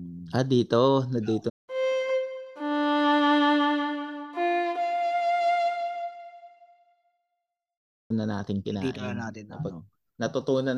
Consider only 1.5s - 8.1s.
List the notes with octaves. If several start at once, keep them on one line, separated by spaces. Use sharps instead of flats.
C5
D4
F4
F5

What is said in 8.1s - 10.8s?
na natin kinain. dito na natin, Napag- ano. Natutunan